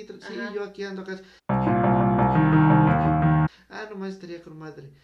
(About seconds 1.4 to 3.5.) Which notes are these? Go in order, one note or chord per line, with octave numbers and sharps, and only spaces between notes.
C2
A#2
C2
C2
C2
D#3
D#3
C2
D#2
D#2
D#3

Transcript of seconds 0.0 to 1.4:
Sí, Ajá. yo aquí ando acá.